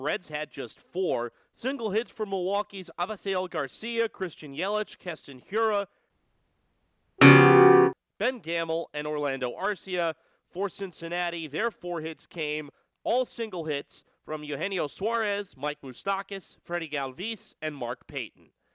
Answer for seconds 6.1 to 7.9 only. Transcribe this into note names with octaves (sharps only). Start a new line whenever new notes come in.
C#3 F3 B3 F#4 G4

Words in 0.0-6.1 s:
Reds had just four. Single hits for Milwaukee's Avisail Garcia, Christian Yelich, Keston Hiura,